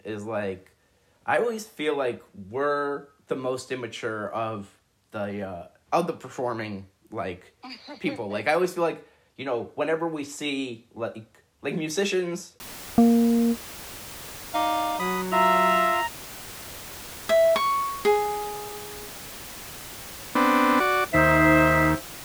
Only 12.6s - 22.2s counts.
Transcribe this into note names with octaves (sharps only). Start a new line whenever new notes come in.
A#3
D#4 D5 F5
F#3 B5 D#6
F4 E5 A#5
E5
C#6
G#4
B3 C4 D4
F#4 D5
D#2 D#4 C5 E5